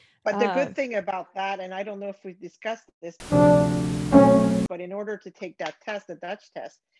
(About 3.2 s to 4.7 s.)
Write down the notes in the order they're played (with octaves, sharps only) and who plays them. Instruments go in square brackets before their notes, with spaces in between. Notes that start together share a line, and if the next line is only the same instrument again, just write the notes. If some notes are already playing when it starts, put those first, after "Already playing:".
[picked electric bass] D2 C3 F3 [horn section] D4
[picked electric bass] B2 F#3 A3 C4 [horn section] C#4